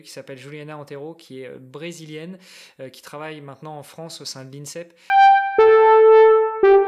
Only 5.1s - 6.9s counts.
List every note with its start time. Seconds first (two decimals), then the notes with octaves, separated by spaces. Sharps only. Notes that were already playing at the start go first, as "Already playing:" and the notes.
Already playing: G5
5.58 A4
6.63 G4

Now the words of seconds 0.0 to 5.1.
eue qui s'appelle Juliana Antero, qui est euh, brésilienne, euh, qui travaille maintenant en France au sein de l'INSEP